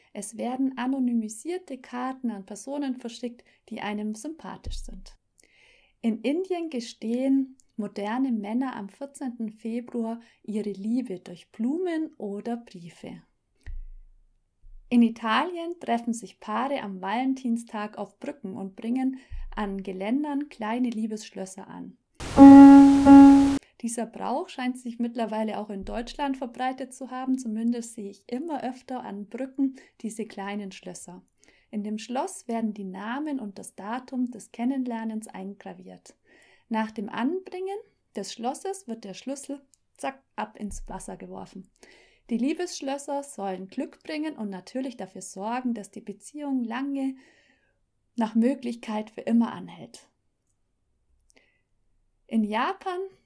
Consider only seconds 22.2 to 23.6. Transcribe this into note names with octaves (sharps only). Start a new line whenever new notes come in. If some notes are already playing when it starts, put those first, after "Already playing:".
C#4
C#4